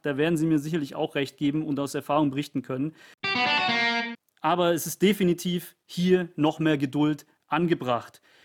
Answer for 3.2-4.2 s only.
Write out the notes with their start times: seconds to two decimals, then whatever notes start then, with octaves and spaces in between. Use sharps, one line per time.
3.24 G4
3.35 B3
3.46 D4
3.57 F#4
3.69 A#3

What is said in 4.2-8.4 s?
Aber es ist definitiv hier noch mehr Geduld angebracht.